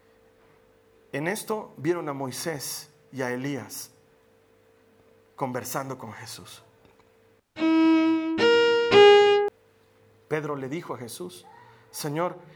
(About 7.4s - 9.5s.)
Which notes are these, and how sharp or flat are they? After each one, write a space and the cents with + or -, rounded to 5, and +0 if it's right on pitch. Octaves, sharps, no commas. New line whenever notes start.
E4 -40
A#4 +15
G#4 -25